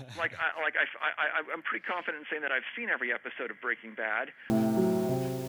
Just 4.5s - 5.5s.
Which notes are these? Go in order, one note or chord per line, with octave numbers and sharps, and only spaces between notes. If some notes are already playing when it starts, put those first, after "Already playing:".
Already playing: A2 C3
F#3
C3